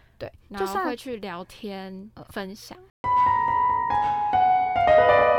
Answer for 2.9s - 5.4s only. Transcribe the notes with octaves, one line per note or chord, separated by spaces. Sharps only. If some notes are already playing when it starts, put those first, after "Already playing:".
B5
A#5
B5
A#5
G#5
F#5
F5
D#5
B4
D5
D#5